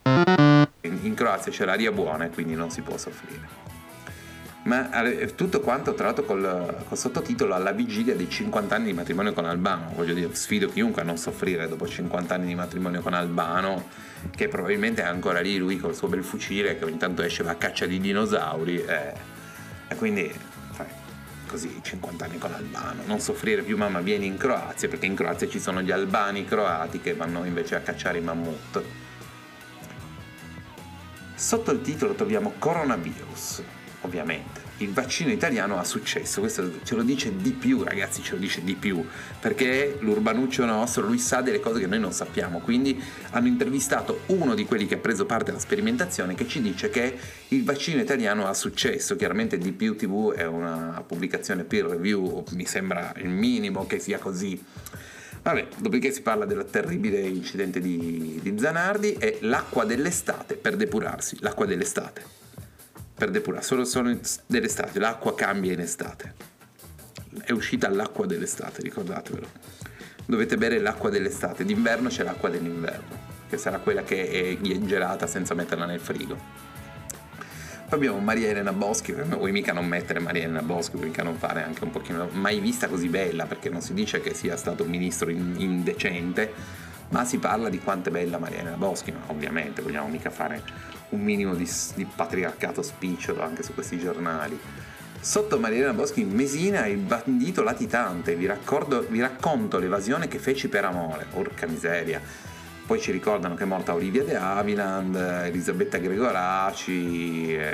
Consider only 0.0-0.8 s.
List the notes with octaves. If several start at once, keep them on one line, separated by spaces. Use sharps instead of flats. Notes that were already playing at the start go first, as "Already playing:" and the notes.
C3
F3
F#3
D3